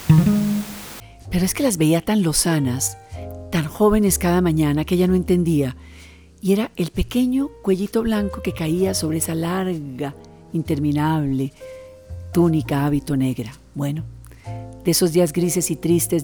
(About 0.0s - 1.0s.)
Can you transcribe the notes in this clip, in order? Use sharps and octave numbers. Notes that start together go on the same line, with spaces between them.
D#3
F3
G#3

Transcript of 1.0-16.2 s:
pero es que las veía tan lozanas, tan jóvenes cada mañana, que ella no entendía y era el pequeño cuellito blanco que caía sobre esa larga, interminable túnica hábito negra. Bueno, de esos días grises y tristes